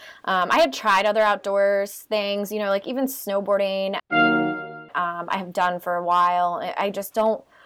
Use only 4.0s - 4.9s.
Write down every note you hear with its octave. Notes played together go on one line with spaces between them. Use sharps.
D#2 D#3 F#3 A#3 F5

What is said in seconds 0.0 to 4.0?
Um, I had tried other outdoors things, you know, like even snowboarding,